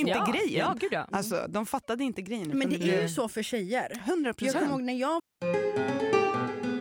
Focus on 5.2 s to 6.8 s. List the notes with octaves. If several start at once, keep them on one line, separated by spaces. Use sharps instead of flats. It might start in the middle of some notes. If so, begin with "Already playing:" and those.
F3
G#4
C3
C#4
A4
G4
B2
G#4
B3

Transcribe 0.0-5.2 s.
inte ja. grejen. Ja, gud ja. Alltså, de fattade inte grejen. Men det är ju så för tjejer. 100 Jag kommer ihåg när jag